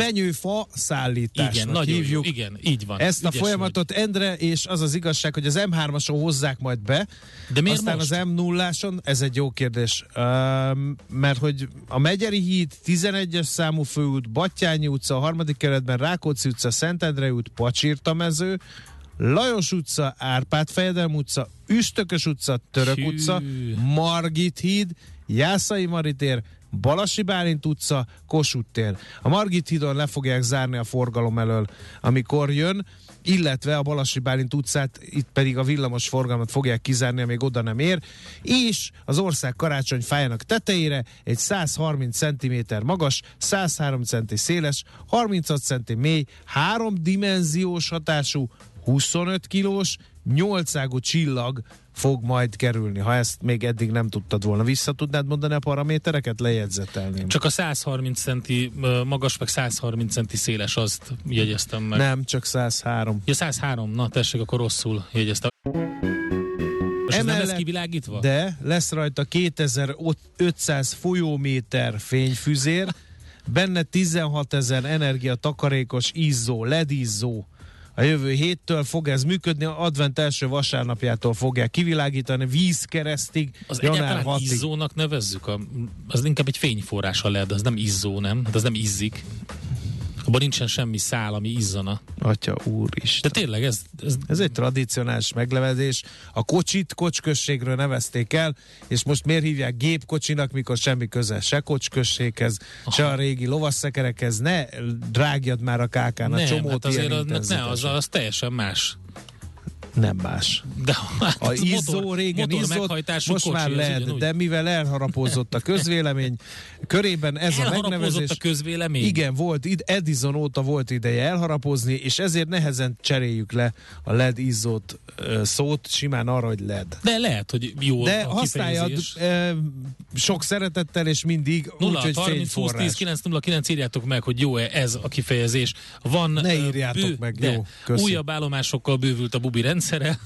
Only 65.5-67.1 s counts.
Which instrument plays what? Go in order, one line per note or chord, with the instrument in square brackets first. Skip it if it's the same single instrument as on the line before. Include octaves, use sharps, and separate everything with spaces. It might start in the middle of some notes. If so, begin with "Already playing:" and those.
[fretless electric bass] C#3
[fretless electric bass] E3 [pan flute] C#4
[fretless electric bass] F#2 [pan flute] E4
[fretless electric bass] F#2 [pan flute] F#4
[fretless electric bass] E2 [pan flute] F#4
[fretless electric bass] F#2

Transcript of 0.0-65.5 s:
Fenyőfa szállítás. Igen, nagyon hívjuk. Jó, igen, így van. Ezt a folyamatot vagy. Endre, és az az igazság, hogy az M3-ason hozzák majd be, De miért aztán most? az M0-áson, ez egy jó kérdés, uh, mert hogy a Megyeri híd, 11-es számú főút, Battyányi utca, a harmadik keretben Rákóczi utca, Szentendre út, Pacsirtamező, Lajos utca, Árpád Fejedelm utca, Üstökös utca, Török Hű. utca, Margit híd, Jászai Maritér, Balasi Bálint utca, Kossuth tér. A Margit hídon le fogják zárni a forgalom elől, amikor jön, illetve a Balassi Bálint utcát, itt pedig a villamos forgalmat fogják kizárni, amíg oda nem ér, és az ország karácsonyfájának tetejére egy 130 cm magas, 103 cm széles, 36 cm mély, háromdimenziós hatású, 25 kilós, nyolcágú csillag fog majd kerülni, ha ezt még eddig nem tudtad volna. Vissza tudnád mondani a paramétereket? Lejegyzetelném. Csak a 130 centi magas, meg 130 centi széles, azt jegyeztem meg. Nem, csak 103. Ja, 103, na tessék, akkor rosszul jegyeztem.